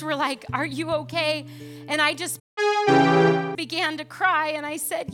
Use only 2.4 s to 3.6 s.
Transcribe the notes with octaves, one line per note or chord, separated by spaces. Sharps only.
G#4 G#5
C#3 E3 G4 G5